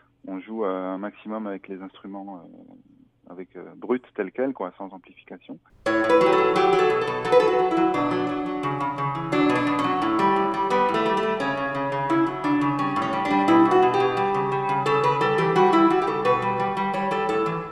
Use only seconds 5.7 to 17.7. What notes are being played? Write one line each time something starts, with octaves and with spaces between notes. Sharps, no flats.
A2 C#5
A2
B4
F#3
G4
A4
A2
F#3 G4
F#3
A4
B2
A4
B2
F#3 A4
B4
F#3 A4
F#4
F#3
E4
F#3
B2 D4
F#3
F#3
F#3
C#3
C#3
C#3
E3
F#3 D4
B2
D4
B2
C#4
F#3
A2
G3
A2
G3
G3 B3
A2
A3
G3
A3
G3
C#3 C#4
C#3
C#3
C#3
C#3 E4
F#3
C#3 D4
C#3
G3 C#4
A2
C#4
G3
D4
G3
B2 E4
B2
F#4
B2
G4
B2
G3
C#3
G3
C#3
C#3 A4
C#3 B4
G3 A4
E3 G4
G3 F#4
G3 E4
G3 F#4
G4
C#3 A4
B2 B4
G3
G3
G3
G3 C#5
G3 A4
A2 A4
E3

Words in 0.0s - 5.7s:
on joue un maximum avec les instruments euh, avec euh, brut tel quel, quoi, sans amplification.